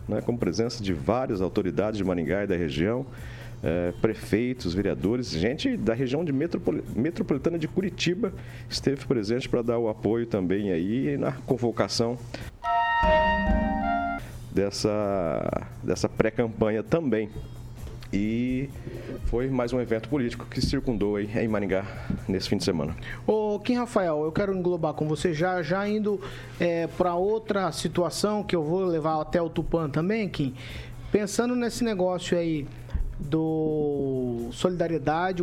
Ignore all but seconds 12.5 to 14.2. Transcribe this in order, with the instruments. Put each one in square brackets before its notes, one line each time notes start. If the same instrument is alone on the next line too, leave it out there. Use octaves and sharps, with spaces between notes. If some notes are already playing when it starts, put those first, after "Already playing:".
[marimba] F5 E6 [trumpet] A#5
[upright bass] G3 [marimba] D#5
[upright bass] A3 C#4 [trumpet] G5
[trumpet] F5